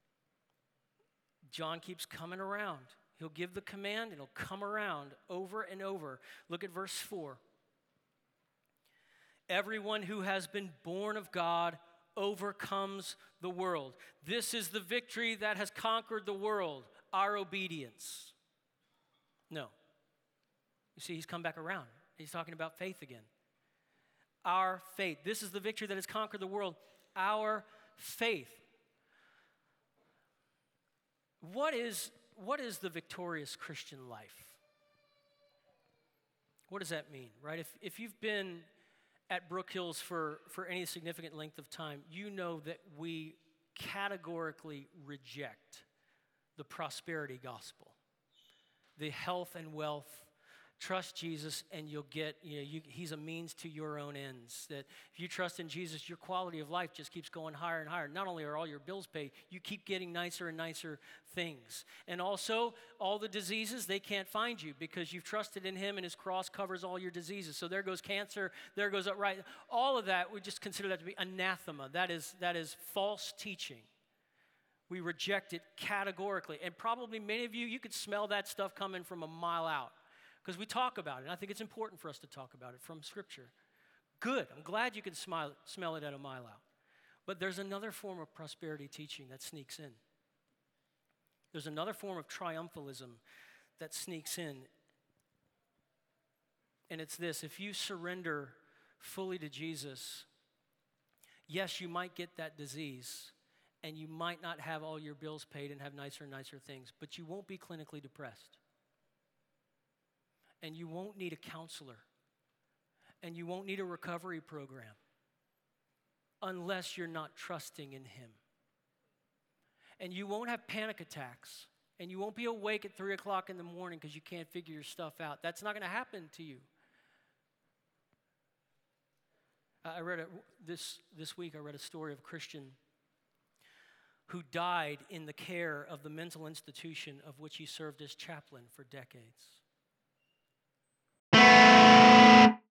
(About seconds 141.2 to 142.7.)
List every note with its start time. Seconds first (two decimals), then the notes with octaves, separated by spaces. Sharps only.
141.34 A3 B3